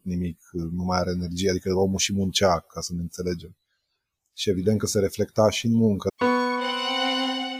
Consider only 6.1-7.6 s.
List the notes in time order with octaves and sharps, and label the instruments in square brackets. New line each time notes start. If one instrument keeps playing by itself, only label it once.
[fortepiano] B3 [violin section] C#6
[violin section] C4 F#5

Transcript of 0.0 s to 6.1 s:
nimic, nu mai are energie, adică omul și muncea, ca să ne înțelegem. Și evident că se reflecta și în muncă,